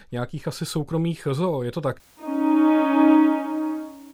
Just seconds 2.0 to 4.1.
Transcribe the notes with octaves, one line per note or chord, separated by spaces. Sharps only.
C#4 D#4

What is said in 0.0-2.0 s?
nějakých asi soukromých zoo. Je to tak?